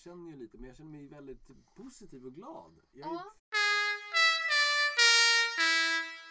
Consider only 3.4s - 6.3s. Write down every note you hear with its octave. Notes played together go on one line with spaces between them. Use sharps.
G#4
E5
D5
A#4
E4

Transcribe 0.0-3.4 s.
känner ju lite men jag känner mig väldigt positiv och glad. Jag är Ja. i